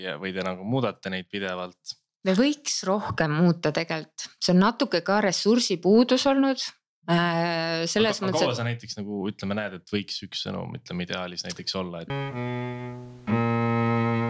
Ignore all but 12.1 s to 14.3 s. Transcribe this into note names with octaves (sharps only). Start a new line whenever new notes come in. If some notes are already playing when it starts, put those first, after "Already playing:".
Already playing: C#3
B2
A#2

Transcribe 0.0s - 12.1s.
või te nagu muudate neid pidevalt? me võiks rohkem muuta tegelikult, see on natuke ka ressursipuudus olnud äh,. selles aga, mõttes. kaua sa näiteks nagu ütleme, näed, et võiks üks sõnum, ütleme ideaalis näiteks olla, et